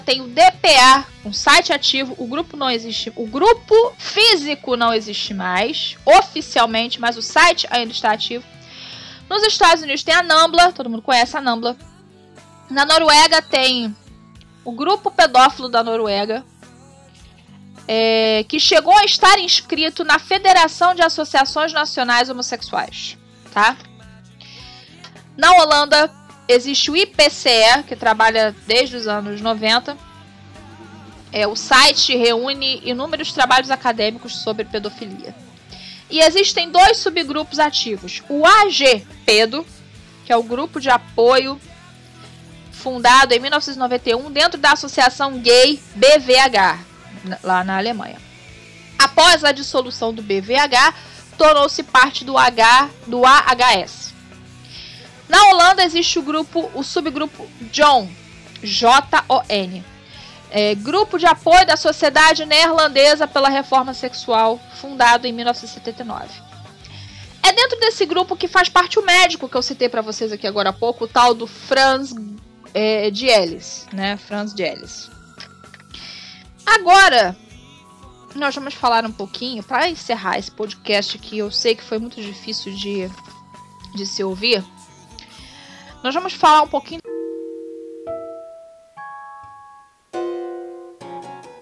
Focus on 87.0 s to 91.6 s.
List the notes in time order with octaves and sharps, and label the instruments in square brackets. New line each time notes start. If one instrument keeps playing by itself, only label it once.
[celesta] E4 F#4 A#4
[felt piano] E5
[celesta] G#5 C#6 G#6
[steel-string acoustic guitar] F4 G4 B4 C5 D#5 F#5
G#2 C#3 F3 G3 C#4
C3 F#3 C#4
D#2 B4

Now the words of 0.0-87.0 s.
tem o DPA, um site ativo. O grupo não existe, o grupo físico não existe mais oficialmente, mas o site ainda está ativo. Nos Estados Unidos tem a Nambla, todo mundo conhece a Nambla. Na Noruega tem o grupo pedófilo da Noruega. É, que chegou a estar inscrito na Federação de Associações Nacionais Homossexuais, tá? Na Holanda existe o IPCE, que trabalha desde os anos 90. É, o site reúne inúmeros trabalhos acadêmicos sobre pedofilia. E existem dois subgrupos ativos: o AG Pedo, que é o grupo de apoio fundado em 1991 dentro da associação gay BVH, lá na Alemanha. Após a dissolução do BVH, tornou-se parte do H do AHS. Na Holanda existe o grupo, o subgrupo John, J-O-N, é, grupo de apoio da Sociedade Neerlandesa pela Reforma Sexual, fundado em 1979. É dentro desse grupo que faz parte o médico que eu citei para vocês aqui agora há pouco, o tal do Franz é, Dielis, né? Franz Dielis. Agora, nós vamos falar um pouquinho, para encerrar esse podcast que eu sei que foi muito difícil de, de se ouvir, nós vamos falar um pouquinho